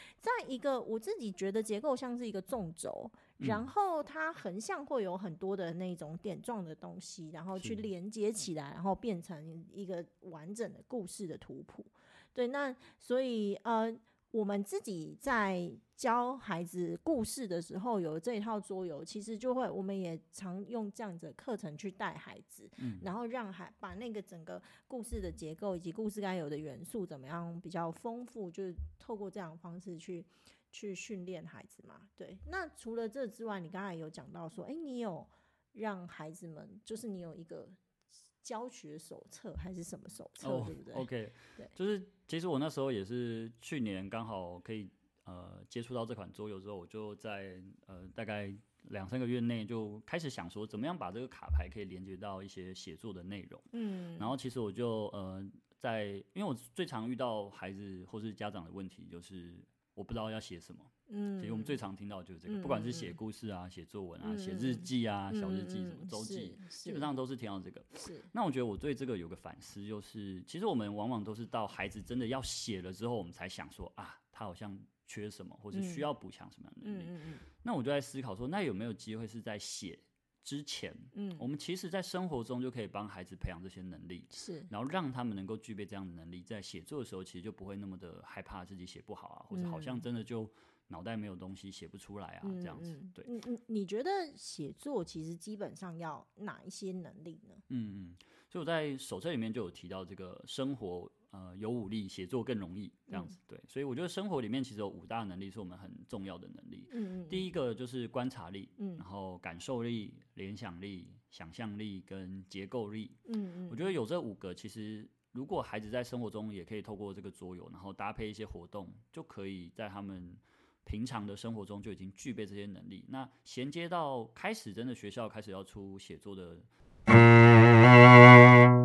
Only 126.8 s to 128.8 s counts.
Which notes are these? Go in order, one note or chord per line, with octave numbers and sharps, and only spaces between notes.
A#2
B2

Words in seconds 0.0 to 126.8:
在一个我自己觉得结构像是一个纵轴，然后它横向会有很多的那种点状的东西，然后去连接起来，然后变成一个完整的故事的图谱。对，那所以呃。我们自己在教孩子故事的时候，有这一套桌游，其实就会，我们也常用这样子的课程去带孩子，嗯，然后让孩把那个整个故事的结构以及故事该有的元素怎么样比较丰富，就是透过这样的方式去去训练孩子嘛。对，那除了这之外，你刚才有讲到说，哎，你有让孩子们，就是你有一个。教学手册还是什么手册，oh, 对不对？OK，对，就是其实我那时候也是去年刚好可以 呃接触到这款桌游之后，我就在呃大概两三个月内就开始想说，怎么样把这个卡牌可以连接到一些写作的内容。嗯，然后其实我就呃在，因为我最常遇到孩子或是家长的问题就是我不知道要写什么。嗯，所以我们最常听到就是这个，嗯、不管是写故事啊、写、嗯、作文啊、写、嗯、日记啊、嗯、小日记什么周记，基本上都是听到这个。是。那我觉得我对这个有个反思，就是其实我们往往都是到孩子真的要写了之后，我们才想说啊，他好像缺什么，或是需要补强什么样的能力。嗯嗯嗯、那我就在思考说，那有没有机会是在写之前，嗯，我们其实在生活中就可以帮孩子培养这些能力，是，然后让他们能够具备这样的能力，在写作的时候，其实就不会那么的害怕自己写不好啊，或者好像真的就。脑袋没有东西写不出来啊，这样子。对，嗯嗯，你觉得写作其实基本上要哪一些能力呢？嗯嗯，所以我在手册里面就有提到这个生活呃有武力，写作更容易这样子。对，所以我觉得生活里面其实有五大能力是我们很重要的能力。第一个就是观察力，嗯，然后感受力、联想力、想象力跟结构力。嗯嗯，我觉得有这五个，其实如果孩子在生活中也可以透过这个桌游，然后搭配一些活动，就可以在他们。平常的生活中就已经具备这些能力，那衔接到开始真的学校开始要出写作的